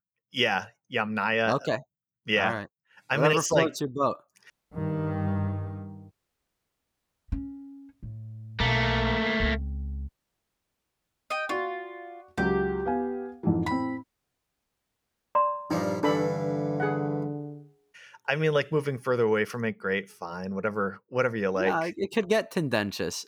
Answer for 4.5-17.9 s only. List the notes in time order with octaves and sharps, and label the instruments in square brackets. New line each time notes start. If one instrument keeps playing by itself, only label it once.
[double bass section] G2 D#3
[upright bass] C#4
A2
[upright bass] B1 [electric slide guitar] A3 A#3
[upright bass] C#2 C4
[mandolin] D#5 G5
[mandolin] F4 [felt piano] F#4 D5 C#6
[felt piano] C#2 F#3 [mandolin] G4
[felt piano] B3 F5 G#5
F2 G#2 E3
[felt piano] A2 C4 [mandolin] B5
[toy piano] D5 A#5 C6
[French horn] G2 [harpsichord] A#2 F3 G3 [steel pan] D#4
[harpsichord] G2 E3 [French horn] D3 [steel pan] D4 A4 B5
[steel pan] G#4 F#5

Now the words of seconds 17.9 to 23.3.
I mean, like moving further away from it, great, fine, whatever, whatever you like. Yeah, it could get tendentious.